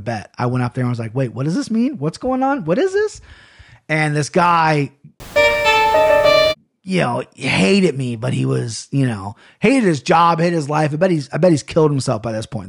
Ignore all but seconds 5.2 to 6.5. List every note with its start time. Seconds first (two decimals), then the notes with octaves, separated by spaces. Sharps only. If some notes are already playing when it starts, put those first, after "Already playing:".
5.36 A#4 D5
5.65 A4
5.94 D#5
6.10 D5
6.24 D5 D#5